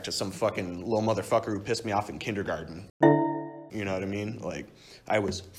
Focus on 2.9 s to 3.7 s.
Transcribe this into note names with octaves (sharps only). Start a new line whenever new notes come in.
D3 E4 E5